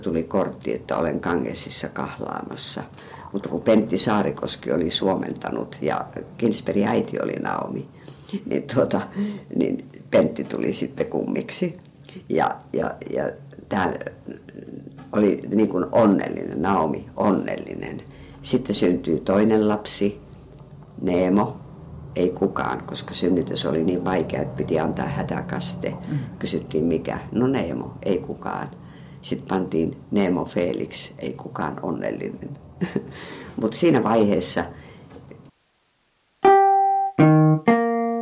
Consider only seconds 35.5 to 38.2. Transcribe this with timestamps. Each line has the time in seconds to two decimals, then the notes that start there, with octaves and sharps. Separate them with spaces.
36.45 G4
37.20 D#3
37.68 A#3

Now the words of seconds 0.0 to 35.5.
tuli kortti, että olen Kangesissa kahlaamassa. Mutta kun Pentti Saarikoski oli suomentanut ja Ginsbergin äiti oli Naomi, niin, tuota, niin Pentti tuli sitten kummiksi. Ja, ja, ja tämä oli niin kuin onnellinen, Naomi onnellinen. Sitten syntyi toinen lapsi, Neemo, ei kukaan, koska synnytys oli niin vaikea, että piti antaa hätäkaste. Kysyttiin mikä, no Neemo, ei kukaan. Sitten pantiin Neemo Felix, ei kukaan onnellinen. Mutta siinä vaiheessa